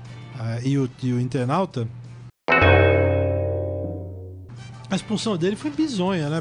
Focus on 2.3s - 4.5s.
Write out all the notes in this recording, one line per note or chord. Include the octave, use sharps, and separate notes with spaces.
E2 C4 F#4
C2 F#2 D#4 G#5